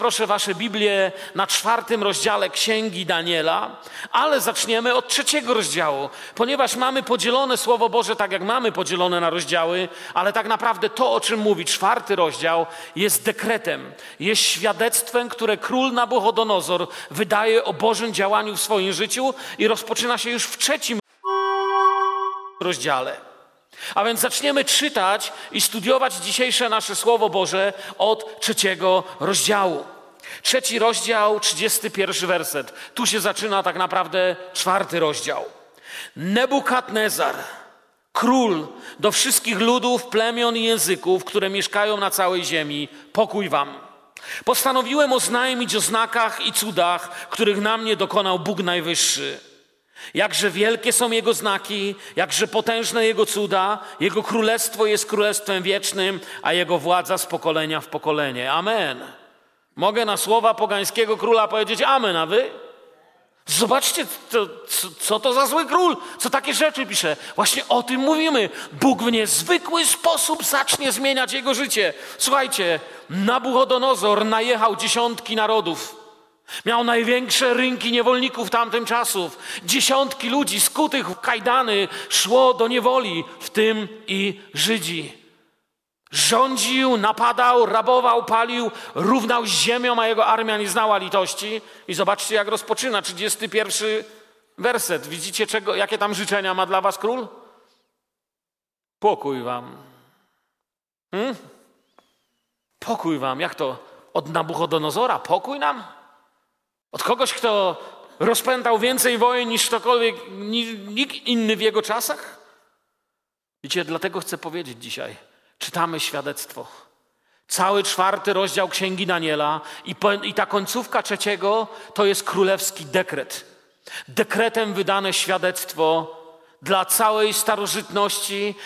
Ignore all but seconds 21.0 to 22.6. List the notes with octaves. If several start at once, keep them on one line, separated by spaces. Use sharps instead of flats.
G4 B5 C#6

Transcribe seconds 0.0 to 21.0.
proszę Wasze Biblię na czwartym rozdziale Księgi Daniela, ale zaczniemy od trzeciego rozdziału, ponieważ mamy podzielone Słowo Boże tak jak mamy podzielone na rozdziały, ale tak naprawdę to, o czym mówi czwarty rozdział, jest dekretem, jest świadectwem, które król Nabuchodonozor wydaje o Bożym działaniu w swoim życiu i rozpoczyna się już w trzecim